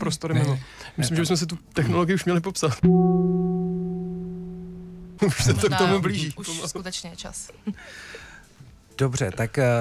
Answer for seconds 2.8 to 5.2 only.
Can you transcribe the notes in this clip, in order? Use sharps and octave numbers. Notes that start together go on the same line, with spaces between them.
F3 F#4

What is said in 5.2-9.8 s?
už se to k tomu blíží. Už skutečně je čas. Dobře, tak eh,